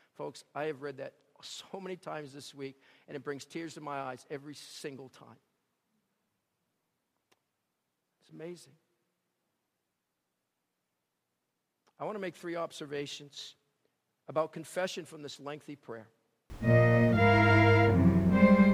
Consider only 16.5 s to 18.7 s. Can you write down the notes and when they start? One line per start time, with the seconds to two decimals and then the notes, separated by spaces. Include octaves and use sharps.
16.63 A#2 F3 D#5
17.16 G#2 E4 A#4 F5
17.91 F#2 C3 E3 F3
18.32 G3 G#3 C5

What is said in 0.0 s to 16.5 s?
Folks, I have read that so many times this week, and it brings tears to my eyes every single time. It's amazing. I want to make three observations about confession from this lengthy prayer.